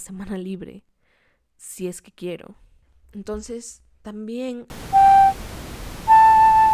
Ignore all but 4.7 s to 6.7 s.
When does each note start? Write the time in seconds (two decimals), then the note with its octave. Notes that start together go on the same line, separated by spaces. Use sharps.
4.93 G5
6.08 A5